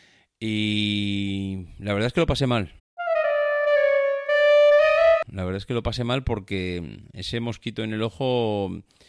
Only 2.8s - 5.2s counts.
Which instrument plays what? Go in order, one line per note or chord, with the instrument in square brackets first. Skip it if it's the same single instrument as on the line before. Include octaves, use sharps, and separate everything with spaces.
[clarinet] F5
E5
D#5
D5
D5
C#5
D5
D5
D#5
E5